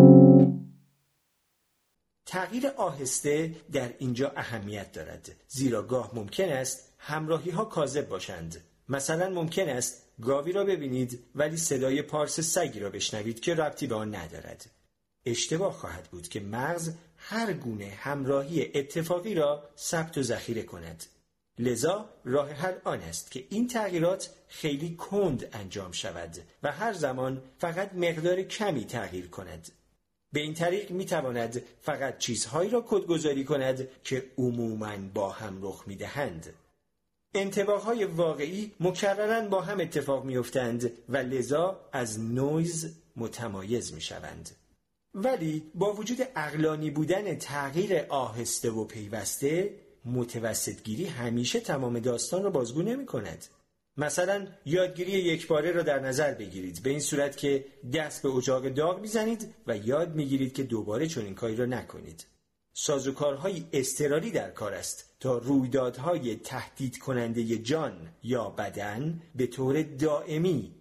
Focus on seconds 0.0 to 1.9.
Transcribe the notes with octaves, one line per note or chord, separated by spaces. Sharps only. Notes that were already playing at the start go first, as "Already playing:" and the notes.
Already playing: C#3 F#3 C4